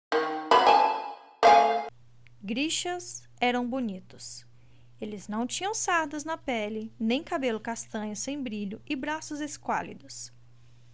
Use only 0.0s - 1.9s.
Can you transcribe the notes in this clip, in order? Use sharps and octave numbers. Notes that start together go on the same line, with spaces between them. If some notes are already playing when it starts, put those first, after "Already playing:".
D#3
F#3 B5
G#5 A5
A3 F5 G#5